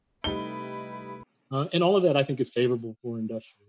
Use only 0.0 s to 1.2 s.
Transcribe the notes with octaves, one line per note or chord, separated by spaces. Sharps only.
C3 G3 A3 D#4 E4 B4 G7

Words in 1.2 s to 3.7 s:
Uh, and all of that, I think, is favorable for industrial.